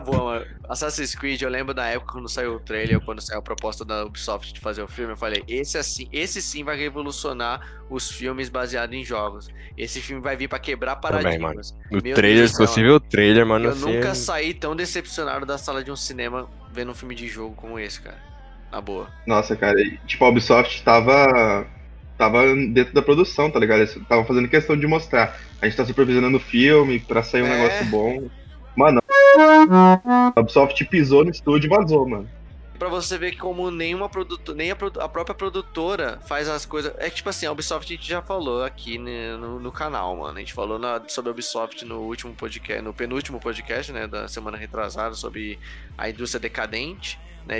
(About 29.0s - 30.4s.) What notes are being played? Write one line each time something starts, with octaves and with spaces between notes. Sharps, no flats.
C#5
D#4
F#3
B3